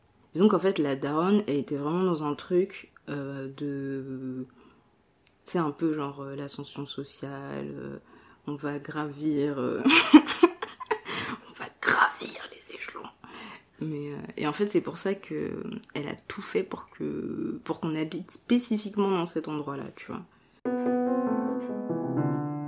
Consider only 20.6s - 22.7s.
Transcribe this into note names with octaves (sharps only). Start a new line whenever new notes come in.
B3
B3
C4
A3
B3
G#3
E3
C3
D3